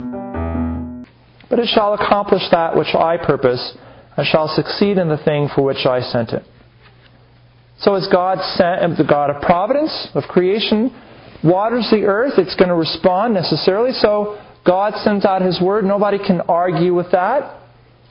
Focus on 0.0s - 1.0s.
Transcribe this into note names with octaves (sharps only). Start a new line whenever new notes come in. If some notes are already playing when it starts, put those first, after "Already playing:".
Already playing: B2
G3
E2
B2
B2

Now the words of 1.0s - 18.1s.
but it shall accomplish that which I purpose, and shall succeed in the thing for which I sent it. So as God sent, the God of providence, of creation, waters the earth, it's going to respond necessarily. So God sends out His word. Nobody can argue with that.